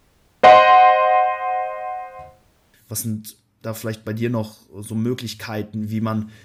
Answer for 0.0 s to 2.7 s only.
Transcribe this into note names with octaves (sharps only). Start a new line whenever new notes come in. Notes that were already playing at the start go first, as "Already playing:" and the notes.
C5 D#5 F#5 C6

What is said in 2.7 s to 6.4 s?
Was sind da vielleicht bei dir noch so Möglichkeiten, wie man